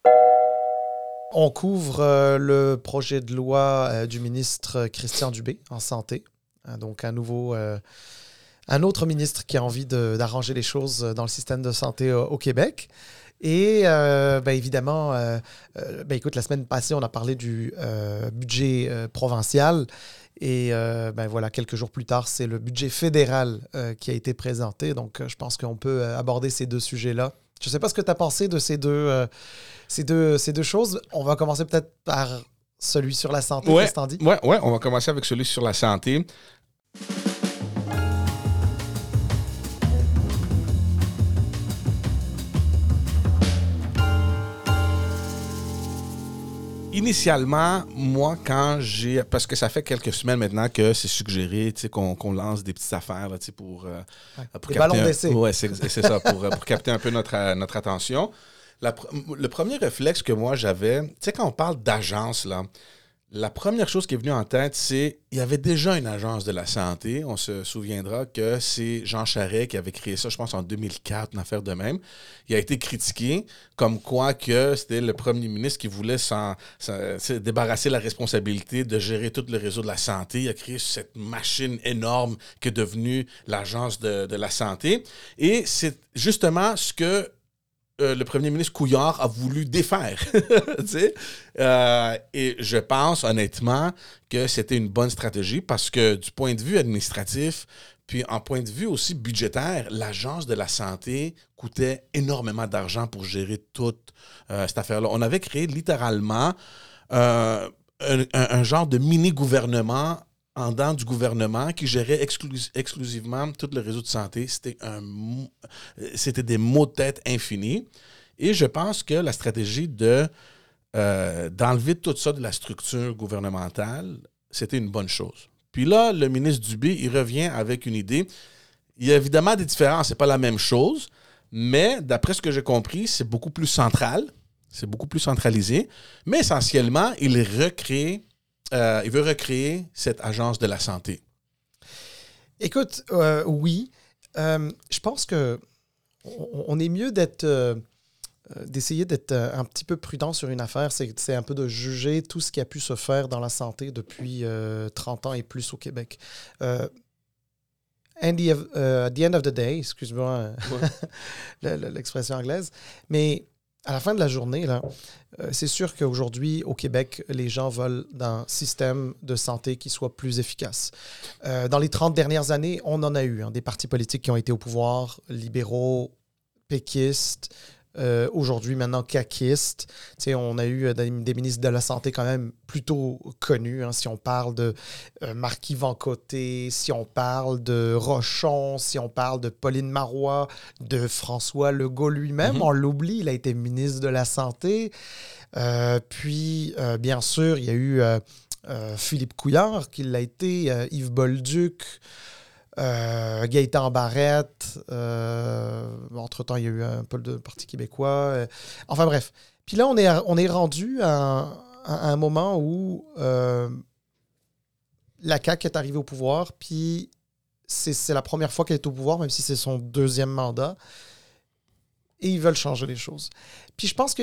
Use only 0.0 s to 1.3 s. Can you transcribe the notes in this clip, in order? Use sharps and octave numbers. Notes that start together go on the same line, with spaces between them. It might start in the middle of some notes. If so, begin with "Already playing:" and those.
B4 D#5 F#5